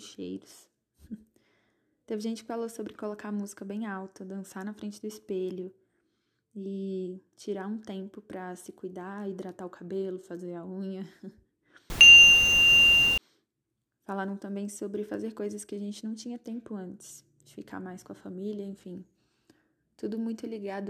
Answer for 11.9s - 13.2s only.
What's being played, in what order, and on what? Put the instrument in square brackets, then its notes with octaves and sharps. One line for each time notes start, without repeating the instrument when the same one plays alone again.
[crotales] F7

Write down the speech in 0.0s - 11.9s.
cheiros. Teve gente que falou sobre colocar música bem alta, dançar na frente do espelho e tirar um tempo para se cuidar, hidratar o cabelo, fazer a unha.